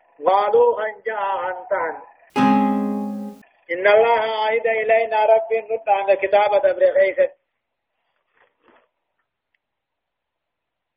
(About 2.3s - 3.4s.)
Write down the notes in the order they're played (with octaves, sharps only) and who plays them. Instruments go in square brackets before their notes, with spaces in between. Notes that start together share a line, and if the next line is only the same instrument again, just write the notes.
[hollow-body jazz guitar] G#3 C4 C#4 G#4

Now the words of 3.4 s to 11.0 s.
إن الله عهد إلينا ربي نطعم كتاب دبر خيست